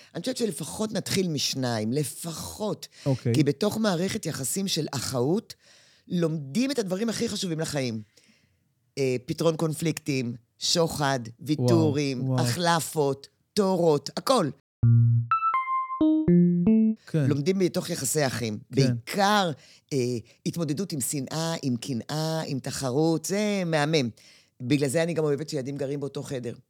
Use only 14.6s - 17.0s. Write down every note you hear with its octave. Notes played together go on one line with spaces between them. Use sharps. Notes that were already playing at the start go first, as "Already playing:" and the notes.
A#2
E6
C6
D#4
F3
A3